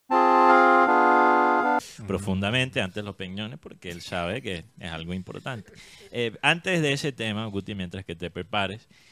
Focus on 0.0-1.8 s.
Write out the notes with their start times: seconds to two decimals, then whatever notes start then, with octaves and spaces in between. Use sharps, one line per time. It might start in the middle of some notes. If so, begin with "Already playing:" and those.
0.10 C4 F4 G#4 A5
0.49 F5
0.87 B3 D4 F4 G#4
1.62 B3 D4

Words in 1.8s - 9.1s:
profundamente antes de los peñones, porque él sabe que es algo importante. Eh, antes de ese tema, Guti, mientras que te prepares,